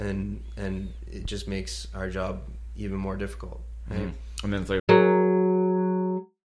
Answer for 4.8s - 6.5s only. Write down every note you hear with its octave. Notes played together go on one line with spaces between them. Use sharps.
F#3 G#4 A#4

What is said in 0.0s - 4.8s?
And and it just makes our job even more difficult. Right? Mm-hmm. And then it's like,